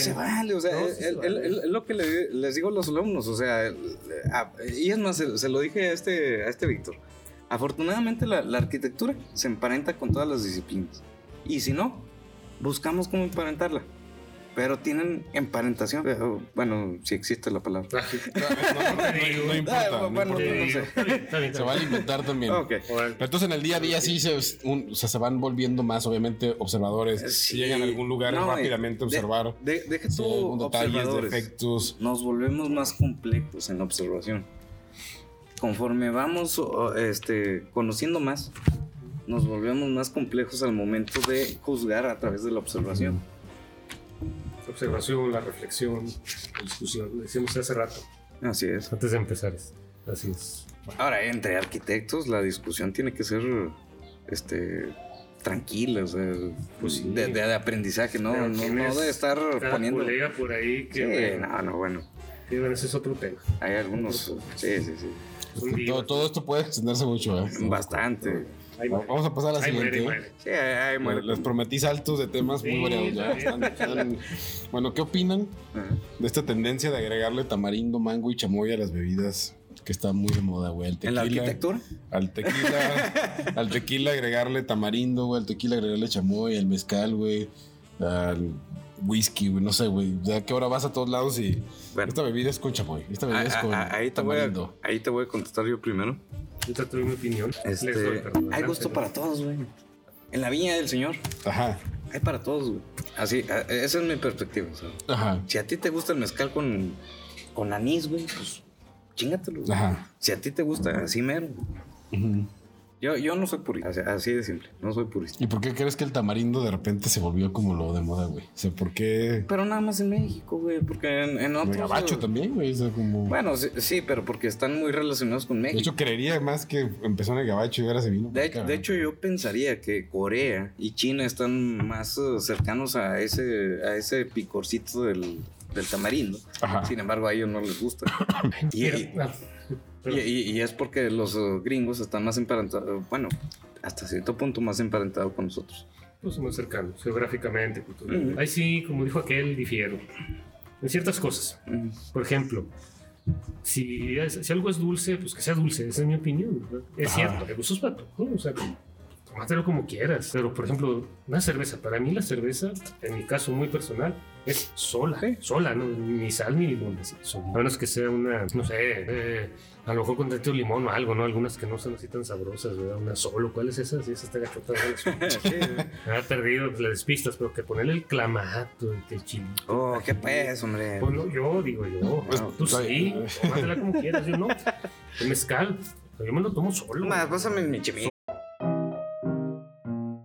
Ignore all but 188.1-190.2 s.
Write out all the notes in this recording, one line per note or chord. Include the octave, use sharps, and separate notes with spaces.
E5
C3 E3 D#5
D#5
C3 D#3
A#2